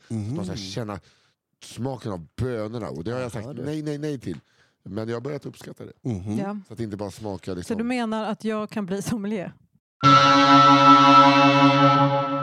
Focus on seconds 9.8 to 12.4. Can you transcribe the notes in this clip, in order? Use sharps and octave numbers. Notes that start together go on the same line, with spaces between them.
C#3 E6